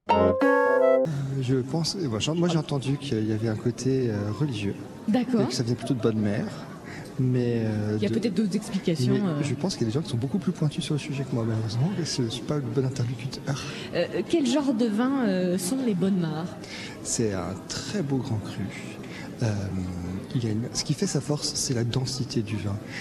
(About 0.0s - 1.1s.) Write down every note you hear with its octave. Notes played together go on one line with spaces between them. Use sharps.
F#2 G#3 A4 C5 A#5
C#4 B4 C#5 A5
C3
E5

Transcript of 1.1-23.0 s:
je pense, euh, moi j'ai- entendu qu'il y avait un côté euh, religieux. D'accord. Que ça venait plutôt de bonne mère. Mais euh, Il y a de- peut-être d'autres explications. euh. Je pense qu'il y a des gens qui sont beaucoup plus pointus sur le sujet que moi, malheureusement, je ne suis pas le bon interlocuteur. Euh, quel genre de vin euh, sont les bonnes mares? C'est un très beau grand cru. Il y a une- Ce qui fait sa force, c'est la densité du vin.